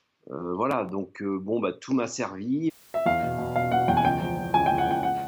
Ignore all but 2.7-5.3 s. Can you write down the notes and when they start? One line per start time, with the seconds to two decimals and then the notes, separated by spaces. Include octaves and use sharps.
2.94 E5
3.06 E2 F5
3.22 B2
3.38 B2
3.55 B2 F5
3.71 B2 F#5
3.88 E2 G5
3.97 G#5
4.05 C#2 G5
4.21 F3
4.37 F3
4.54 C#2 G#5
4.66 C#2 G5
4.78 F#5
4.87 C#2 G5
5.03 F#5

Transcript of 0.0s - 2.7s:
Euh, voilà, donc bon bah tout m'a servi.